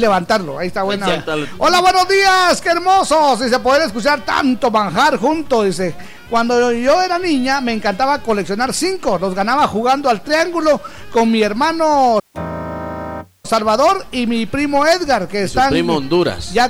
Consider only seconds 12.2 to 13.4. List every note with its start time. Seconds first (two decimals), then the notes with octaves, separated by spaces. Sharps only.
12.36 E2 A2 G3 C4 D#4